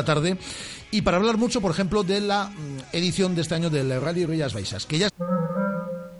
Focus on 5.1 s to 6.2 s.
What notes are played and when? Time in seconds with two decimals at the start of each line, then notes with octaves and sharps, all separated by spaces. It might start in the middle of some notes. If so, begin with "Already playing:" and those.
5.20 F3
5.29 F#3
5.37 E3
5.47 F3
5.56 G3
5.74 F3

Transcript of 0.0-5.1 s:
tarde y para hablar mucho, por ejemplo, de la edición de este año del Rally Rías Baixas, que ya